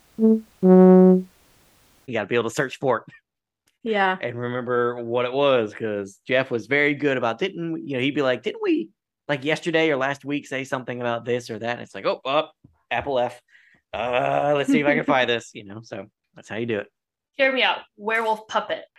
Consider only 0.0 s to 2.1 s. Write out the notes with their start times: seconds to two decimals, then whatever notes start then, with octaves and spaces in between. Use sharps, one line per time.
0.20 A3
0.63 F#3